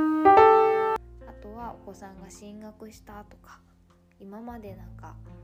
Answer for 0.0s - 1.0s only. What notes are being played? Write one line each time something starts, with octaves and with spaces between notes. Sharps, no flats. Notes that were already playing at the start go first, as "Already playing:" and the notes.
Already playing: D#4
G4
A4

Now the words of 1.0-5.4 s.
あとはお子さんが進学したとか今までなんか